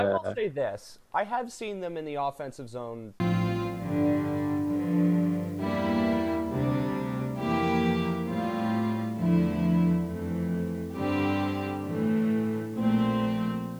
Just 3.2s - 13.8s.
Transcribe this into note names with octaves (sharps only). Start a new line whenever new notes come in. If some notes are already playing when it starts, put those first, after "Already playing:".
Already playing: A1 G2 F3 C4 F4
G1 G2 D3 G3
G2 D3 F3
E2 E3 G3 A#3 E4
D2 C3 G3 D4
F2 E3 A#3 E4 G4
A2 G3 C4 F4
E2 D3 F3 A3 E4
F2 E3 A3
G2 D3 G3 C4 G4
A2 E3 A3
A#1 A#2 F3 A3 C4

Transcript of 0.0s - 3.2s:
I uh, will say this: I have seen them in the offensive zone